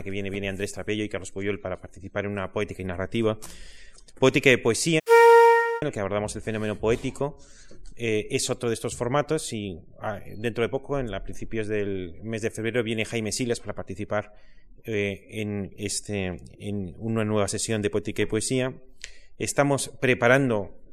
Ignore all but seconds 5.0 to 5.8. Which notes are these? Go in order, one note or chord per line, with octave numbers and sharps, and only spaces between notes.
A#4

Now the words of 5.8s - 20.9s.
en el que abordamos el fenómeno poético, eh, es otro de estos formatos y ah, dentro de poco, en a principios del mes de febrero, viene Jaime Silas para participar eh, en, este, en una nueva sesión de poética y poesía. Estamos preparando,